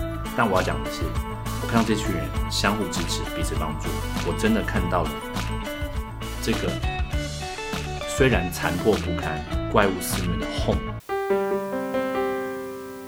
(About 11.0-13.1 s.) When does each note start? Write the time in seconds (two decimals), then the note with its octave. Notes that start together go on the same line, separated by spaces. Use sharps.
11.09 G4
11.30 G3
11.51 G3
11.72 C4
11.94 C4
12.15 G4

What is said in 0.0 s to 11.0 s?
但我要讲的是。我看到这群人相互支持、彼此帮助，我真的看到了这个 虽然残破不堪、怪物肆虐的 home